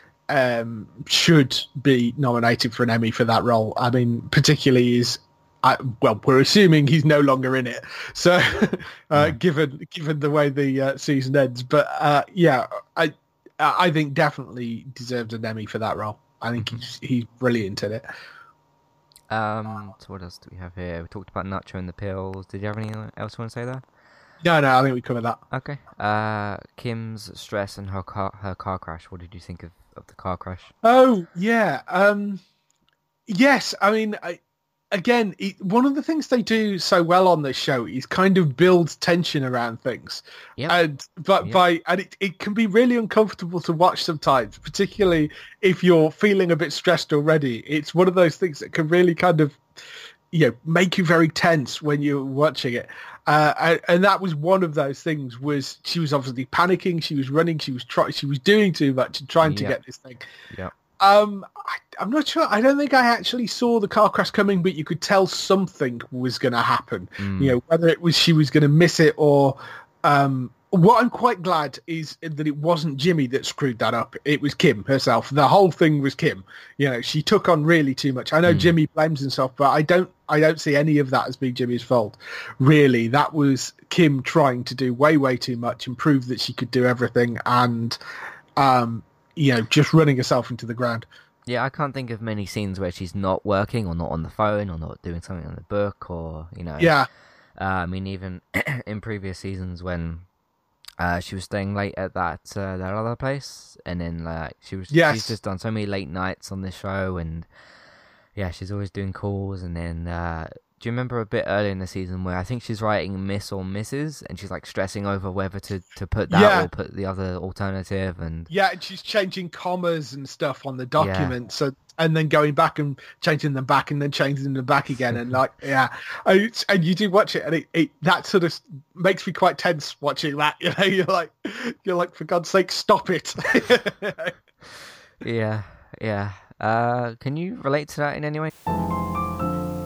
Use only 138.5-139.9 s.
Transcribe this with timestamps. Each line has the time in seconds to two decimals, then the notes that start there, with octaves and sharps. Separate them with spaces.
138.66 F1 F2 E3 G#3 C4 A5
138.91 C6
139.15 D6
139.39 F2 D3 F3 E6